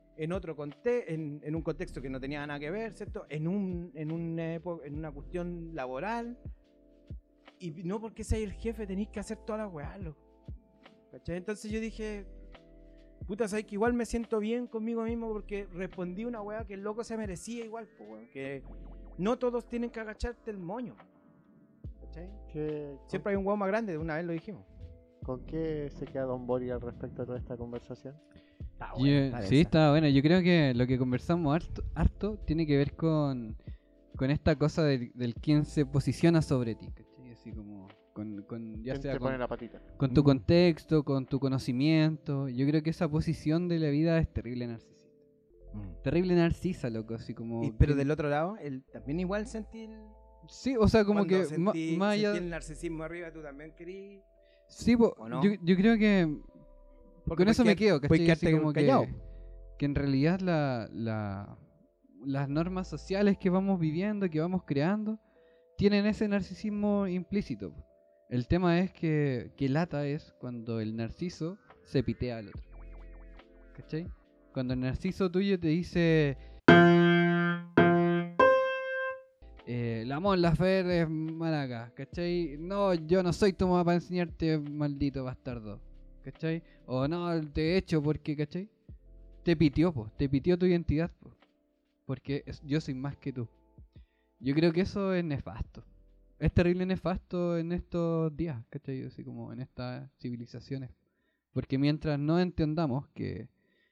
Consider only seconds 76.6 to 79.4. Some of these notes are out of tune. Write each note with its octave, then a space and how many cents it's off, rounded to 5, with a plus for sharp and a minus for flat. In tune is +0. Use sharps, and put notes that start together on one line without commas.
F3 -25
F3 -20
C5 +5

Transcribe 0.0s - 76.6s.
en otro conte en, en un contexto que no tenía nada que ver, ¿cierto? En, un, en, una, en una cuestión laboral. Y no porque seas el jefe tenéis que hacer toda la weá, loco. ¿Cachai? Entonces yo dije, puta, sabes que igual me siento bien conmigo mismo porque respondí una weá que el loco se merecía igual, weón. Que no todos tienen que agacharte el moño. ¿Cachai? ¿Qué- Siempre hay un weón más grande, de una vez lo dijimos. ¿Con qué se queda Don Bori al respecto de toda esta conversación? Está Yo- buena, está sí, densa. está bueno. Yo creo que lo que conversamos harto, harto tiene que ver con, con esta cosa del, del quién se posiciona sobre ti. ¿cachai? Así como con, con- ya ¿Quién sea te con, pone la patita? con tu Mm. contexto, con tu conocimiento. Yo creo que esa posición de la vida es terrible narcisista. Mm. Terrible narcisa, loco. Así como. Y- pero que- del otro lado, él también igual sentí el, Sí, o sea, como cuando que sentí, más allá. el narcisismo arriba, tú también querías. Sí, po, ¿O no? yo, yo creo que Porque con eso me quedo, ¿cachai? Así como que, callado. que en realidad la, la- las normas sociales que vamos viviendo, que vamos creando, tienen ese narcisismo implícito. El tema es que, que lata es cuando el narciso se pitea al otro. ¿Cachai? Cuando el narciso tuyo te dice,